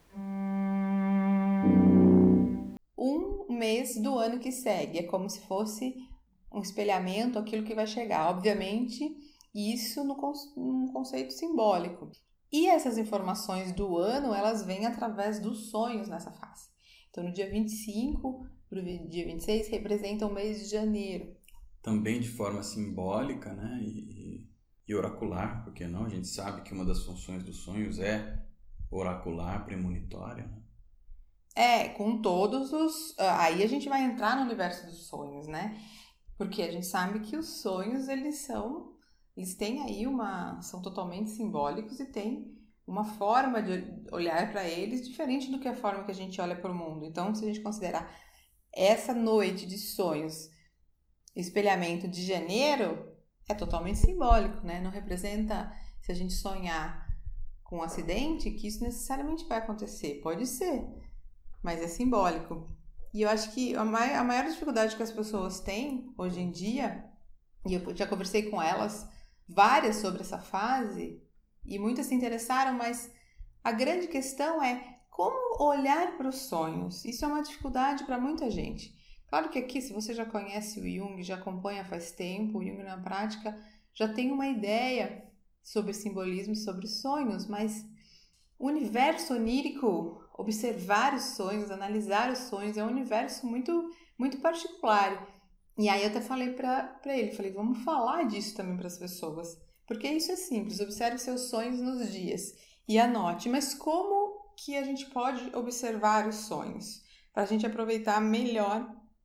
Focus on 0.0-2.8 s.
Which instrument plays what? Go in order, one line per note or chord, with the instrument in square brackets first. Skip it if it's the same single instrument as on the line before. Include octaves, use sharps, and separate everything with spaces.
[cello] G3
[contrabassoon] B1 [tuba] F#2